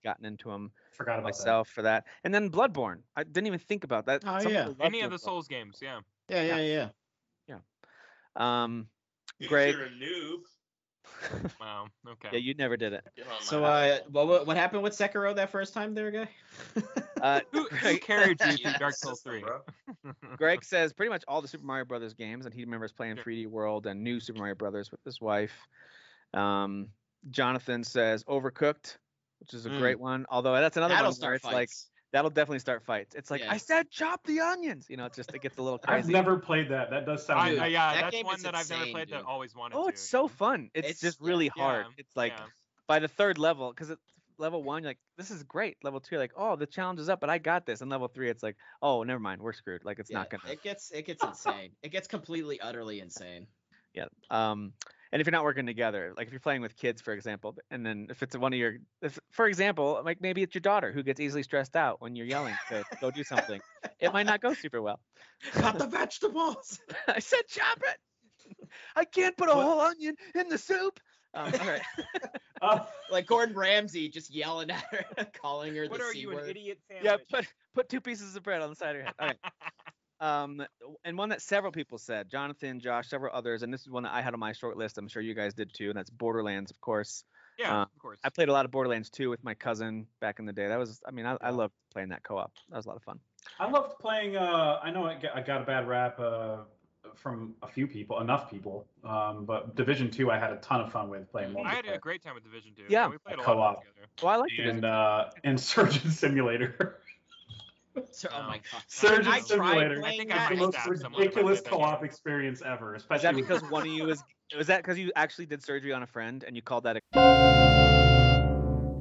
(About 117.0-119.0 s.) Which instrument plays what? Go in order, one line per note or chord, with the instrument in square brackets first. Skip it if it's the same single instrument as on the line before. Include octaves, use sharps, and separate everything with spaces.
[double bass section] C#2 B2 D3 [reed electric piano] C#4 C5 F#5 [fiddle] F5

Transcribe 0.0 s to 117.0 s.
gotten into them Forgot about myself for that. And then Bloodborne. I didn't even think about that. Oh, Some yeah. Any of the Souls games, yeah. Yeah, yeah, yeah. Um, If Greg. You're a noob. Wow. Okay. yeah, you never did it. Get on my So uh, what what- what happened with Sekiro that first time there, guy? Uh, who, who Greg, carried you through Dark Souls 3? Greg says pretty much all the Super Mario Brothers games, and he remembers playing Yeah. 3D World and New Super Mario Brothers with his wife. Um, Jonathan says Overcooked, which is a Mm. great one. Although that's another That'll one where start it's like fights. That'll definitely start fights. It's like Yeah. I said, chop the onions. You know, it's just it gets a little crazy. I've never played that. That does sound. I, Dude, I- yeah, that that's one is that I've never insane, played that dude. always wanted oh, to. it's so you know? fun. It's, It's- just really yeah, hard. It's like yeah. by the third level, because it's level one, you're like, this is great. Level two, you're like, oh, the challenge is up, but I got this. And level three, it's like, oh, never mind, we're screwed. Like it's Yeah, not gonna. It gets it gets insane. It gets completely utterly insane. Yeah. Um, and if you're not working together, like if you're playing with kids, for example, and then if it's one of your, if, for example, like maybe it's your daughter who gets easily stressed out when you're yelling to go do something, it might not go super well. Got the vegetables. I said chop it. I can't put a What? whole onion in the soup. Um, all right. Uh, Like Gordon Ramsay just yelling at her, calling her What the are c you, word. an idiot sandwich? yeah, put put two pieces of bread on the side of your head. All right. Um, and one that several people said, Jonathan, Josh, several others, and this is one that I had on my short list. I'm sure you guys did too, and that's Borderlands, of course. yeah, uh, of course. I played a lot of Borderlands 2 with my cousin back in the day. That was, I mean, I, I loved playing that co-op. That was a lot of fun. I loved playing. Uh, I know I got, I got a bad rap uh, from a few people, enough people. Um, but Division Two, I had a ton of fun with playing multiplayer. I had a great time with Division Two. Yeah. we played a, A lot of co-op. that together. Well, I like it. and uh, and Surgeon Simulator. So- oh my god. Surgeon I tried Simulator. playing I think I the most stab someone if I ridiculous co-op experience ever, Is especially that because one of you is, was that because you actually did surgery on a friend and you called that a